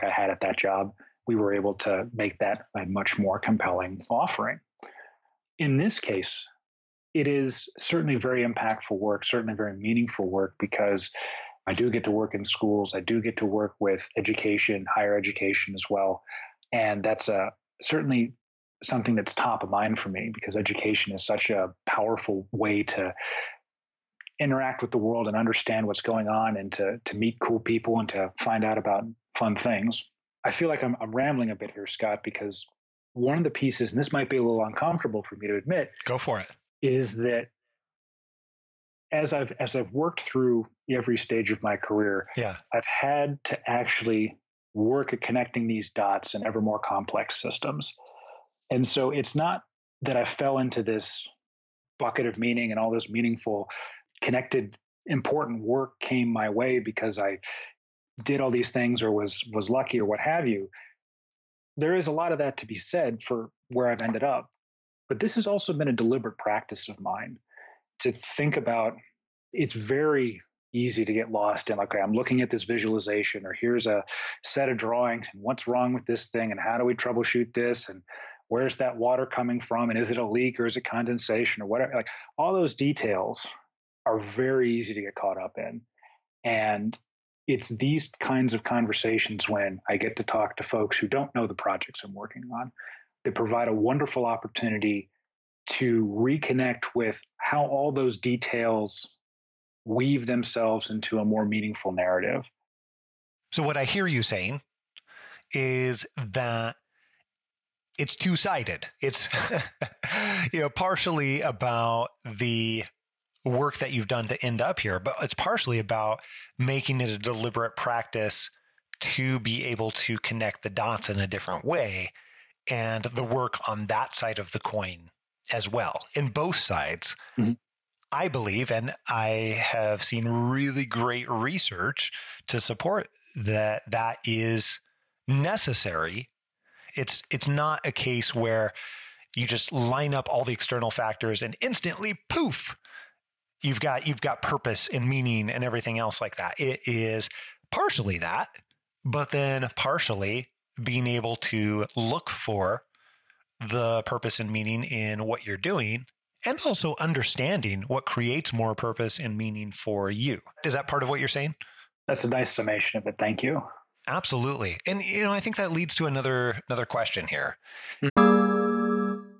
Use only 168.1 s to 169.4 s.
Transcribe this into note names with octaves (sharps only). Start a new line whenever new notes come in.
G3 A#3 G#4 D6 E6 G#6